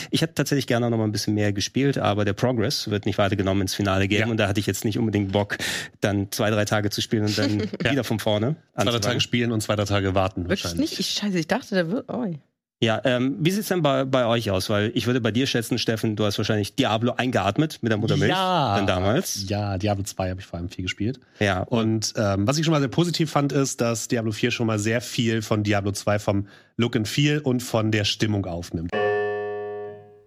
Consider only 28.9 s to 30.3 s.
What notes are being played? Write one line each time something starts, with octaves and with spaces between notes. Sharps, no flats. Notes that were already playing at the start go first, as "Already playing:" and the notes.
G#2